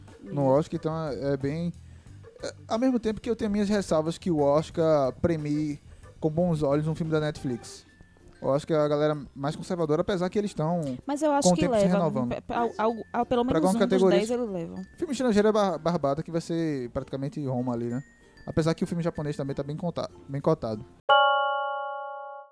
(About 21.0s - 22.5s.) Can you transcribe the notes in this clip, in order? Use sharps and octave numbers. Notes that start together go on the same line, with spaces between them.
C#5 D5 G#5 C#6 F6 F#7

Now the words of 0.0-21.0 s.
no. Oscar, então é é bem. é, ao mesmo tempo que eu tenho minhas ressalvas que o Oscar premie com bons olhos um filme da Netflix. Eu acho que é a galera mais conservadora, apesar que eles estão. Mas eu acho Com o que leva. renovando. Ao, ao- ao- pelo menos alguma um categoria- dos 10 ele leva. Filme estrangeiro é bar- barbada, que vai ser praticamente Roma ali, né? Apesar que o filme japonês também tá bem, conta- bem cotado.